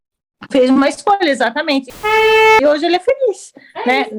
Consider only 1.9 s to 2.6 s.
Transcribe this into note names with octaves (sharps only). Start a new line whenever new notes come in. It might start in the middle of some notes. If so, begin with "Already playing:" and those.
A4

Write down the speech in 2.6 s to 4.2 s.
E hoje ele é feliz, é né?